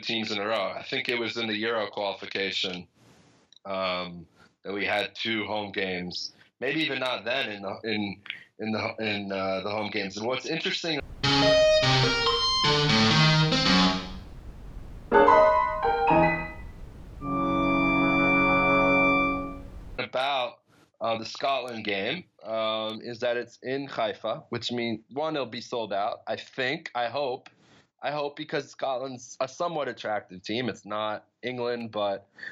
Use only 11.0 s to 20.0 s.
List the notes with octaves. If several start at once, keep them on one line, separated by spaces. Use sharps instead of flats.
C#3
D#5
C3
A#4
C6
D3
A2
D#3
C4
F#2
A#3 D4 G#4 C#5 A5 F#6
D#5 A5 B5 C6
A#4 G5
E2 D#5 G#5 A#5 D#7
B6
C#3 E3 F#3 D6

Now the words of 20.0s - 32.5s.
about uh, the Scotland game um, is that it's in Haifa, which means one, it'll be sold out. I think, I hope, I hope because Scotland's a somewhat attractive team. It's not England, but